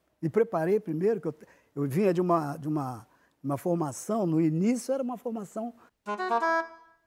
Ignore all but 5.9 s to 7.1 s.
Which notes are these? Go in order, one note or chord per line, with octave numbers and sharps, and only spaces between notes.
G#3
F#4
A#3
E4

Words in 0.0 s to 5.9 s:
me preparei primeiro, que eu, eu vinha de uma, de uma, uma formação, no início era uma formação